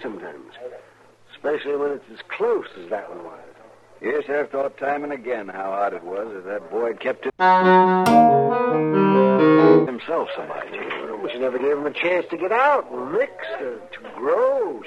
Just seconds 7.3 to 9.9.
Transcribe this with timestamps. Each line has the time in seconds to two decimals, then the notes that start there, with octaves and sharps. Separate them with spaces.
7.40 F#3
7.62 F#3
7.84 F#3
8.05 D#2 A#3
8.28 C#3
8.49 B3
8.70 D#3
8.92 G3
9.14 C3
9.36 D#3
9.57 E2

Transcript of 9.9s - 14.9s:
himself so much. Well, she never gave him a chance to get out mix, to, uh, to grow.